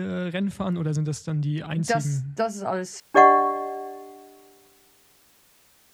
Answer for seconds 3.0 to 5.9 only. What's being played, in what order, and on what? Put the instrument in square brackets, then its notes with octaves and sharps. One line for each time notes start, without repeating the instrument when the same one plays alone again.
[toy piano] D4 G4 D5 D#5 F#5 C#6